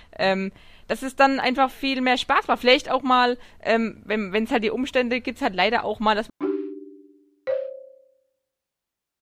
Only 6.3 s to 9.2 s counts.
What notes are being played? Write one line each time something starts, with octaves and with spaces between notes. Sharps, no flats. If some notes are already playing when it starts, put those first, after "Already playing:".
D4 D#4 F#4 G4
C5 C#5 D#5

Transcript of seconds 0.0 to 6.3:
ähm, dass es dann einfach viel mehr Spaß macht. Vielleicht auch mal, ähm, wenn es halt die Umstände gibt, halt leider auch mal, dass